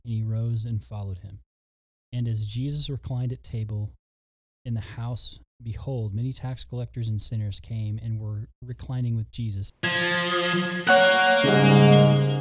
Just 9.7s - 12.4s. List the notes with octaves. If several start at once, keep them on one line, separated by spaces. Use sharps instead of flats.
F3 G#6
A#3 A#4 C#5 F#5 F#6
G#2 C#3 G3